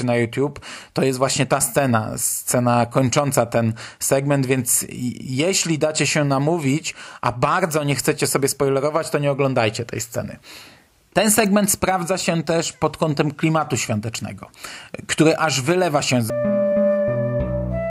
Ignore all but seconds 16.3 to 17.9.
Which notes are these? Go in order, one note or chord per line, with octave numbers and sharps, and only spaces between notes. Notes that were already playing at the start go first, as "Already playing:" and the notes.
Already playing: B2 D5
G#3
G#3
B2
B1
E5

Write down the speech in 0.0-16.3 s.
na YouTube, to jest właśnie ta scena, scena kończąca ten segment, więc jeśli dacie się namówić, a bardzo nie chcecie sobie spoilerować, to nie oglądajcie tej sceny. Ten segment sprawdza się też pod kątem klimatu świątecznego, który aż wylewa się z